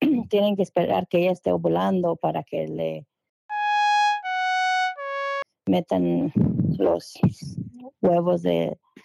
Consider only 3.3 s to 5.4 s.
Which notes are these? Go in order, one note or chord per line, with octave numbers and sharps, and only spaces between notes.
G#5
F#5
C#5